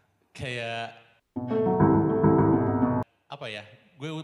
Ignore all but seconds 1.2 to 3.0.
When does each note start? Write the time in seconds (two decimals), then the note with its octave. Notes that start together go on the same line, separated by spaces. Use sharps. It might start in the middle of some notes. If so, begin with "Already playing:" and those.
1.36 B2
1.51 A3
1.66 F#3
1.80 C2
1.95 C2
2.09 A3
2.24 C2
2.38 C2
2.53 B2
2.67 B2
2.82 B2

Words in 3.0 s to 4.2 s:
apa ya, gue